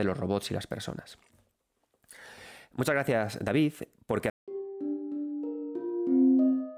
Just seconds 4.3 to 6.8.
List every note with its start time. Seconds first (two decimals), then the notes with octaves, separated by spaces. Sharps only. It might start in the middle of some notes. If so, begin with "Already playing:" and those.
4.48 G4
4.81 D4
5.12 D4
5.43 A#4
5.75 F4
6.07 C4
6.39 D#5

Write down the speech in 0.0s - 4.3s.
los robots y las personas. Muchas gracias, David, porque